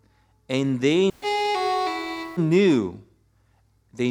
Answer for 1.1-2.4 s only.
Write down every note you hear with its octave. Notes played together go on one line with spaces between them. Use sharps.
G#4
F#4
E4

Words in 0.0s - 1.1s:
And they